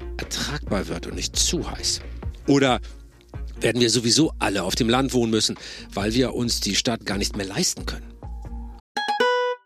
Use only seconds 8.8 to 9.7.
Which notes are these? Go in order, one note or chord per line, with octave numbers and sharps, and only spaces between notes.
G#5
G#5
B4